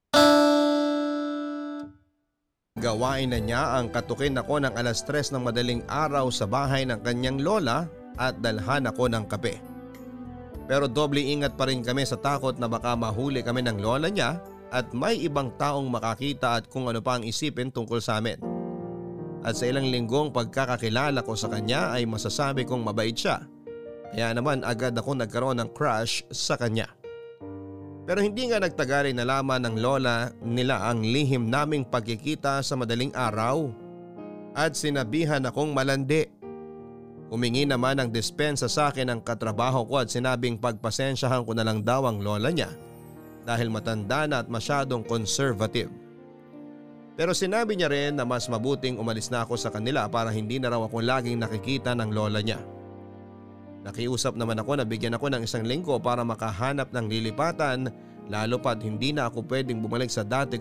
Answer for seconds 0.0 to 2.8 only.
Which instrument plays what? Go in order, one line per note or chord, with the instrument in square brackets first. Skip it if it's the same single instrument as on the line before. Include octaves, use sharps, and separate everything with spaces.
[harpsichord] D4 E4